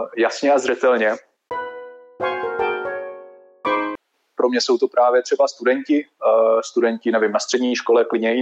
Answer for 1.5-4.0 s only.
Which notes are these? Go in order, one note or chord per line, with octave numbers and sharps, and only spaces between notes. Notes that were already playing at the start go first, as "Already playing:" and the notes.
B4 B5
F#4 C5 F5 G#5 C#6
A#4
F#4 G#4 A#4 G5 A5
C#5
D#4 G#4 C5 B5 C#6 D6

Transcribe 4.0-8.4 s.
Pro mě jsou to právě třeba studenti, uh, studenti, nevím, na střední škole, klidně i